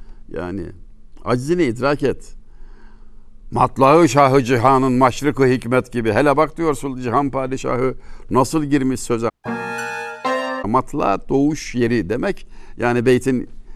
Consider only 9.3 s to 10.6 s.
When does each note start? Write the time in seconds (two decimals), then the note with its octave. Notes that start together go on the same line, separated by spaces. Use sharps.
9.45 B2 F#3 A#3 A#4 D#5 G#5 A5
9.78 F#6
10.25 C4 C5 D5 E5 A#5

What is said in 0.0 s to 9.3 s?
Yani acizini idrak et. Matlağı Şahı Cihan'ın maşrıkı hikmet gibi. Hele bak diyorsun Cihan Padişahı nasıl girmiş söze.